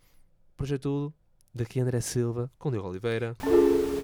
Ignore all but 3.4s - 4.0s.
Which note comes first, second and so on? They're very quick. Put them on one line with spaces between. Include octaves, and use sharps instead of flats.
C#4 A4 F4 G#4